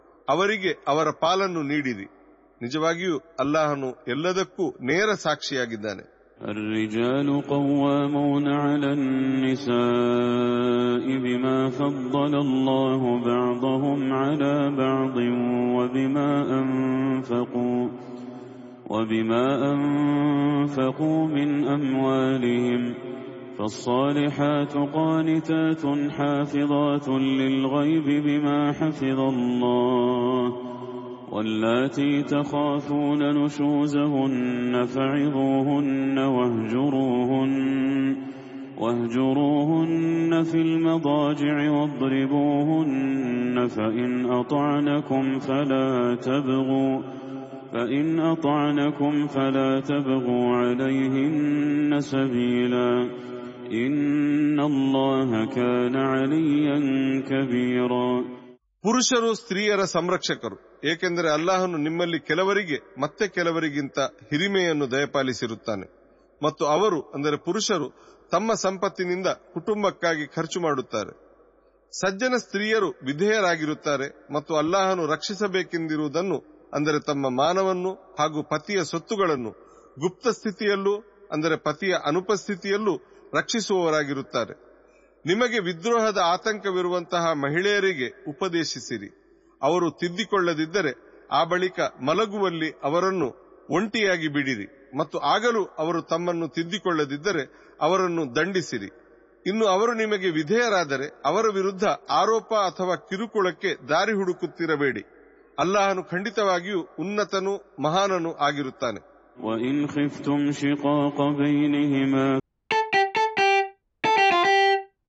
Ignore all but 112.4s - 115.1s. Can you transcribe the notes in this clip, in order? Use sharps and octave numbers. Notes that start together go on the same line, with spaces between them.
A4
G4
A4
G4
A4
G4
F4
G4